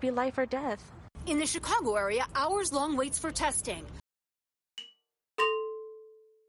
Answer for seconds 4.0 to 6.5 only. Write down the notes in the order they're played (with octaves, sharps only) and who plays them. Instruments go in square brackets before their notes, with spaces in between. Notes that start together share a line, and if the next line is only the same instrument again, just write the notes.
[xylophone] F#7
A4 C6 A#6 F7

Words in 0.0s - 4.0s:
be life or death. In the Chicago area, hours long waits for testing.